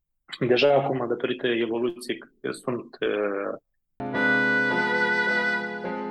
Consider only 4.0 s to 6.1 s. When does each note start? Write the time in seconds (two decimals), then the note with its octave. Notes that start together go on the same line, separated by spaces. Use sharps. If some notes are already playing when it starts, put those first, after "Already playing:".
Already playing: C3 G#3 D4 F4
4.14 C3 G#3 D4 F4 B4
4.71 F3 G#3 B3 F4
5.27 F3 G#3 B3 F4
5.84 F3 G#3 C4